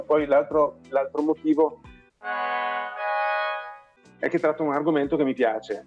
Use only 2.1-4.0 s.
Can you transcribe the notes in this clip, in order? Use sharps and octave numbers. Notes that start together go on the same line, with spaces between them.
G#3 B3 B4 C#5 F#5
B4 C#5 D#5 F#5 G#5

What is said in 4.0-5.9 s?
è che tratta un argomento che mi piace.